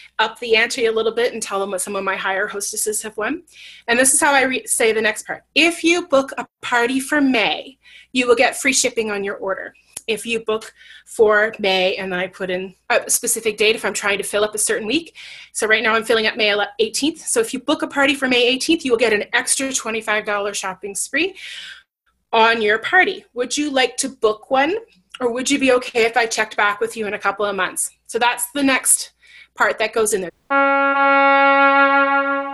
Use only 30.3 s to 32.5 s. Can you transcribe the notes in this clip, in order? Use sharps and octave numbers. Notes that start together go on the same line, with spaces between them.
C#4
C#4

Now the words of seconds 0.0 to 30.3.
up the ante a little bit and tell them what some of my higher hostesses have won. And this is how I re- say the next part. If you book a party for May, you will get free shipping on your order. If you book for May, and then I put in a specific date if I'm trying to fill up a certain week. So right now I'm filling up May 18th. So if you book a party for May 18th, you will get an extra $25 shopping spree on your party. Would you like to book one? Or would you be okay if I checked back with you in a couple of months? So that's the next part that goes in there.